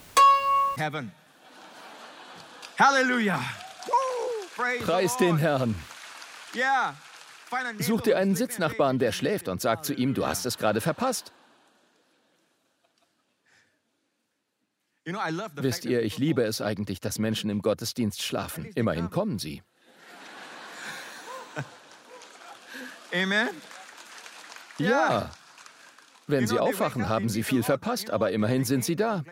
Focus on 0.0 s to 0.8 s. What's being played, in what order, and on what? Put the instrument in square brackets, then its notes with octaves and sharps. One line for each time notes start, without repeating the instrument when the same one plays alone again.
[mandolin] C#5